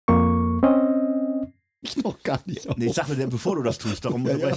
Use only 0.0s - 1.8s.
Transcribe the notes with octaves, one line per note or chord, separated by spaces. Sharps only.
F2 A#3 C#6
C4 C#4 D#5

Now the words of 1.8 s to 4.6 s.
ich noch gar nicht Nee, ich sag nur, bevor du das tust, darum ja, ich